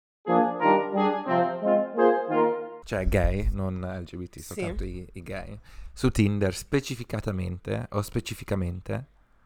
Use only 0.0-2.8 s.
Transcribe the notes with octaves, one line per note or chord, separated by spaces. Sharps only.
F3 A#3 D4 G#4
D#3 G3 D4 F4 A#4
G3 D4 G#4
C3 F3 C4
G#3 C4 F4
A#3 F4 G#4 C5
D#3 A#3 F4 A#4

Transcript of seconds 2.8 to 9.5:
cioè gay, non LGBT, Sì. soltanto i, i gay, su Tinder specificatamente, o specificamente,